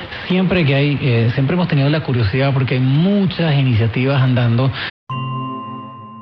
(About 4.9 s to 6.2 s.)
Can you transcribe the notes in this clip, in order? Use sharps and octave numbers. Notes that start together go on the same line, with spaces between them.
A2 C3 C6 F7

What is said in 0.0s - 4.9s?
siempre que hay, eh, siempre hemos tenido la curiosidad porque hay muchas iniciativas andando